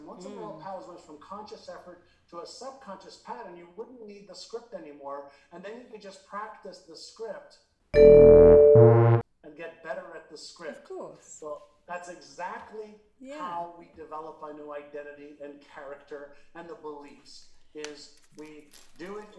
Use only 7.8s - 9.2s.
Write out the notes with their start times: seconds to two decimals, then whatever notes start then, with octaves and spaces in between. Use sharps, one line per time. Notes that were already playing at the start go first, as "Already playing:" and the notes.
7.94 E1 A4 D5
8.75 A#2